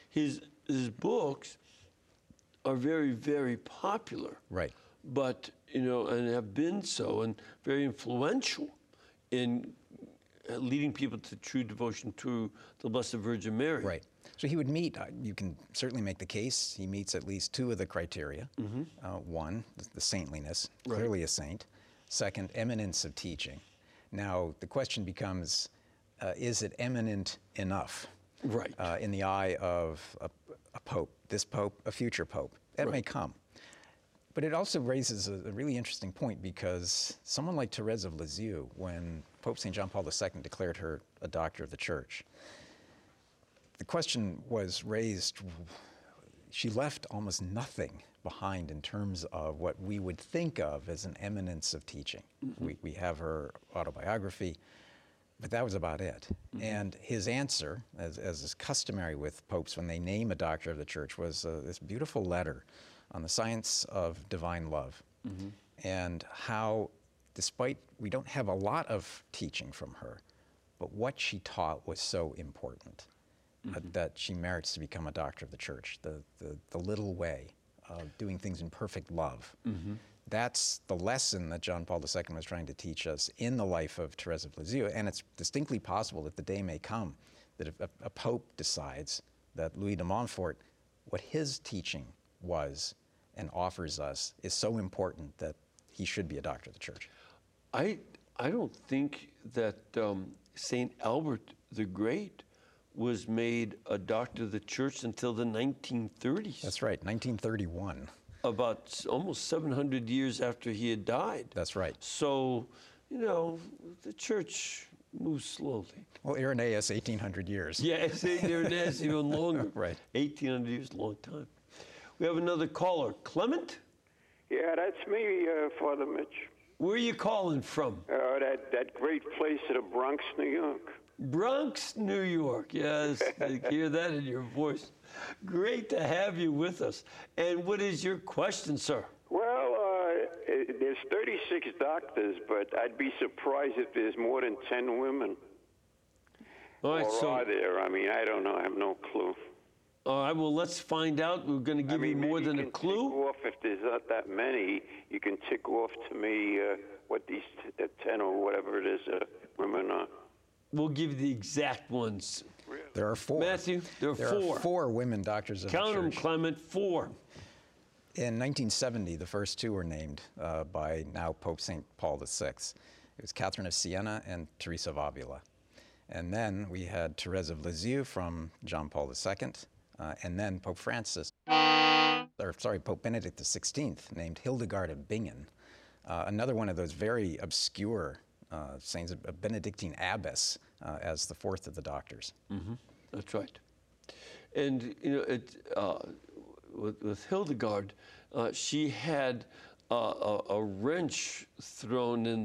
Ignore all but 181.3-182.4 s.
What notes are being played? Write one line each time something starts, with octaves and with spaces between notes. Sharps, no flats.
D#3 B3 G5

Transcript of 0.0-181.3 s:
his his books are very, very popular. Right. But you know, and have been so, and very influential in uh, leading people to true devotion to the Blessed Virgin Mary. Right. So he would meet, uh, you can certainly make the case, he meets at least two of the criteria. Uh, one, the, saintliness, Right. clearly a saint. Second, eminence of teaching. Now, the question becomes uh, is it eminent enough? Right. Uh, in the eye of a, a pope, this pope, a future pope. That may come. But it also raises a, a really interesting point because someone like Therese of Lisieux, when Pope St. John Paul II declared her a doctor of the church, the question was raised she left almost nothing behind in terms of what we would think of as an eminence of teaching. We, we have her autobiography, but that was about it. And his answer, as, as is customary with popes when they name a doctor of the church, was uh, this beautiful letter on the science of divine love mm-hmm. and how, despite we don't have a lot of teaching from her, but what she taught was so important uh, mm-hmm. that she merits to become a doctor of the church. The, the, the little way of doing things in perfect love. Mm-hmm. That's the lesson that John Paul II was trying to teach us in the life of Teresa of Lisieux. And it's distinctly possible that the day may come that if a, a pope decides that Louis de Montfort, what his teaching was and offers us, is so important that he should be a doctor of the church. I I don't think that um, Saint Albert the Great was made a doctor of the church until the 1930s. That's right, 1931. about almost 700 years after he had died. That's right. So, you know, the church moves slowly. Well, Irenaeus, 1800 years. It is, even longer. Right. 1800 years, a long time. We have another caller. Clement, Yeah, that's me, uh, Father Mitch. where are you calling from? Uh, that that great place in the Bronx, New York. Bronx, New York. Yes, I hear that in your voice. Great to have you with us. And what is your question, sir? Well, uh, there's 36 doctors, but I'd be surprised if there's more than 10 women. All right, or so are there? I mean, I don't know. I have no clue. All right, well, let's find out. We're going to give I mean, you more than you a clue. Tick off if there's not that many. You can tick off to me uh, what these t- the 10 or whatever it is uh, women are. We'll give you the exact ones. There are four. Matthew, there are there four. are four women doctors of Count the them, church. Clement. Four. In 1970, the first two were named uh, by now Pope St. Paul VI. It was Catherine of Siena and Teresa of Avila. And then we had Therese of Lisieux from John Paul II. Uh, and then Pope Francis,